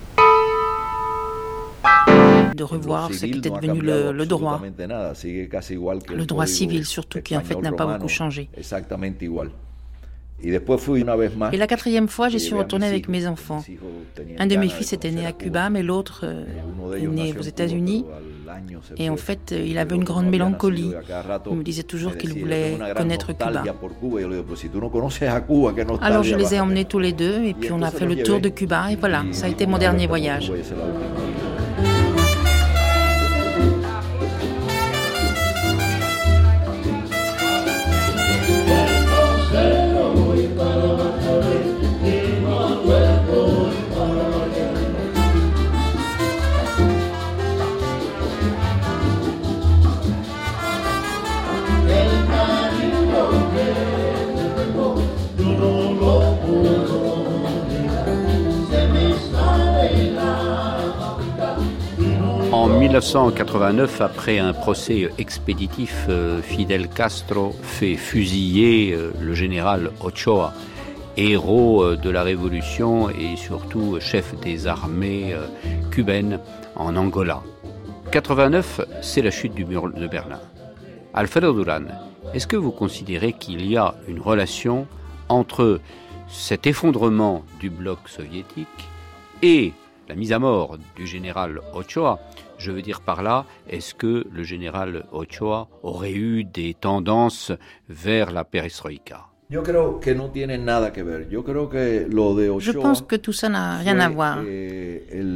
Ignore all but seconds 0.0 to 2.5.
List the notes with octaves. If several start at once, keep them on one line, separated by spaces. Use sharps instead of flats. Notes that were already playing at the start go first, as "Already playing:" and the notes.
A4 B5 D#6 C#7 D#7
G#5 D6 E6 G6 B6
A#2 D3 F3 G3 A3 C4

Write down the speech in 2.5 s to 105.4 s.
de revoir ce qui était devenu le, le droit, le droit civil surtout, qui en fait n'a pas beaucoup changé. Et la quatrième fois, j'y suis retourné avec mes enfants. Un de mes fils était né à Cuba, mais l'autre euh, est né aux États-Unis. Et en fait, euh, il avait une grande mélancolie. Il me disait toujours qu'il voulait connaître Cuba. Alors je les ai emmenés tous les deux, et puis on a fait le tour de Cuba, et voilà, ça a été mon dernier voyage. 1989, après un procès expéditif, euh, Fidel Castro fait fusiller euh, le général Ochoa, héros euh, de la révolution et surtout chef des armées cubaines en Angola. 89, c'est la chute du mur de Berlin. Alfredo Duran, est-ce que vous considérez qu'il y a une relation entre cet effondrement du bloc soviétique et la mise à mort du général Ochoa, je veux dire par là, est-ce que le général Ochoa aurait eu des tendances vers la perestroïka? Je pense que tout ça n'a rien à voir.